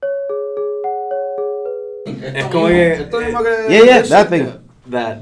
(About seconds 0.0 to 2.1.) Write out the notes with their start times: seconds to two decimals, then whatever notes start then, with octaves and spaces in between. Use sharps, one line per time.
0.03 C#5
0.29 G#4
0.57 G#4
0.84 F#5
1.11 C#5
1.38 G#4
1.65 B4